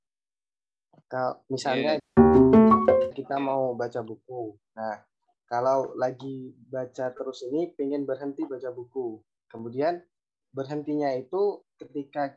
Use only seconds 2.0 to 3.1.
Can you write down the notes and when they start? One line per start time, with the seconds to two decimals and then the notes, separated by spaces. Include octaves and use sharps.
2.17 D#2
2.35 C3
2.53 A3
2.71 C#6
2.88 C5